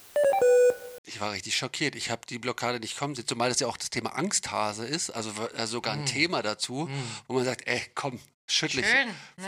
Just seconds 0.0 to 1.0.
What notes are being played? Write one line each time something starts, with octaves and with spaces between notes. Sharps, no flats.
D5
C#5
G5
B4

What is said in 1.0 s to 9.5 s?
Ich war richtig schockiert. Ich habe die Blockade nicht kommen sehen, zumal das ja auch das Thema Angsthase ist, also äh, sogar ein Mhm. Thema dazu, wo man sagt, ey, komm, schüttel ich. Schön. Ne?